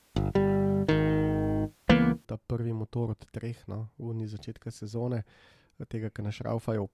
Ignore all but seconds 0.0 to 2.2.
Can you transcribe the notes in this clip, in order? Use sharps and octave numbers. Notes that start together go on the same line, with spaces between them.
G1
G1 G3
G#1 D#3
C#2 E3 A#3 B3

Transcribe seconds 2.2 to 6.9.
ta prvi motor od treh, no, v začetka sezone, tega, ki naš Raufa je v